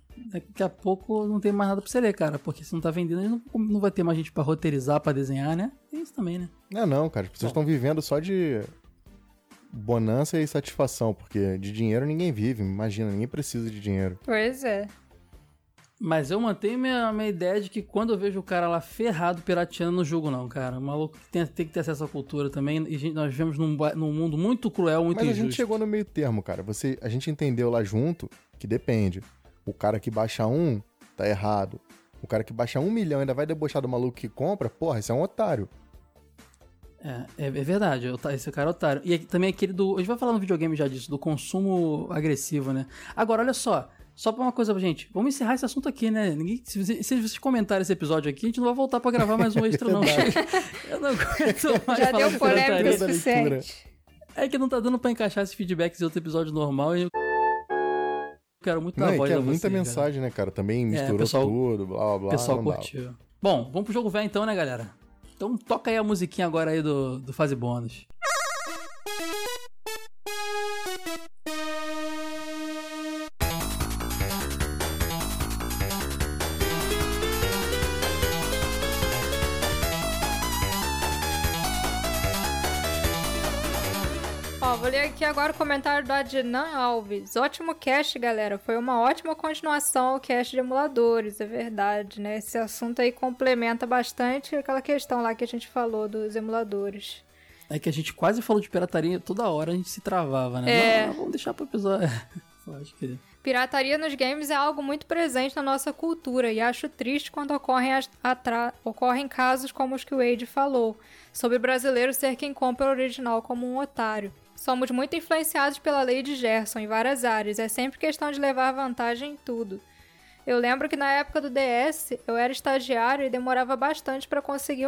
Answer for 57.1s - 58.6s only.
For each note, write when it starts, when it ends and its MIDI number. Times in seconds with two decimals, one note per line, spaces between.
57.14 57.55 38
57.14 57.55 81
57.69 58.26 38
57.69 58.26 66
57.69 58.26 80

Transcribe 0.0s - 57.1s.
Daqui a pouco não tem mais nada pra você ler, cara. Porque se não tá vendendo, não, não vai ter mais gente pra roteirizar, pra desenhar, né? Tem isso também, né? Não, não, cara, as pessoas estão vivendo só de bonança e satisfação, porque de dinheiro ninguém vive, imagina, ninguém precisa de dinheiro. Pois é. Mas eu mantenho minha, minha ideia de que quando eu vejo o cara lá ferrado pirateando, não julgo não, cara. O maluco tem, tem que ter acesso à cultura também. E gente- nós vivemos num, num mundo muito cruel, muito Mas a injusto. gente chegou no meio termo, cara. Você, a gente entendeu lá junto que depende. O cara que baixa um, tá errado. O cara que baixa um milhão ainda vai debochar do maluco que compra, porra, isso é um otário. É, é, é verdade, ota- esse cara é otário. E aqui também aquele do. A gente vai falar no videogame já disso, do consumo agressivo, né? Agora, olha só. Só pra uma coisa, gente. Vamos encerrar esse assunto aqui, né? Ninguém, se, vocês- se vocês comentarem esse episódio aqui, a gente não vai voltar pra gravar mais um extra, não. Eu não aguento mais Já falar deu de polêmica suficiente. É que não tá dando pra encaixar esses feedbacks em outro episódio normal e eu